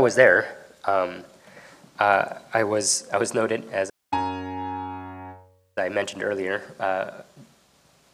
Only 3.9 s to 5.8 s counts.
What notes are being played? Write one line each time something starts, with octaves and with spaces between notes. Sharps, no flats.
F#2 G#5 A#5